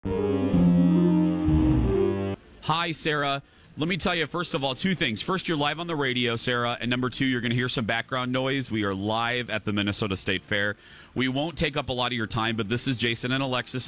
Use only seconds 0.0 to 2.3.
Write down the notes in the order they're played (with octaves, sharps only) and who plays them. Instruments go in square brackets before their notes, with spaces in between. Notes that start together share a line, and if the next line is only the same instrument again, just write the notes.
[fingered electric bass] G2 [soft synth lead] A#4
[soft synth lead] G#4
C#4
C4
[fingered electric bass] F2 F3 [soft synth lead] C#4
[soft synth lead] C4
C#4
D#4
F4
D#4
[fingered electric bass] D#2 D#3
C2 C3
A#1 A#2
[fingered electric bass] G2 [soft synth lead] G4
[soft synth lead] F4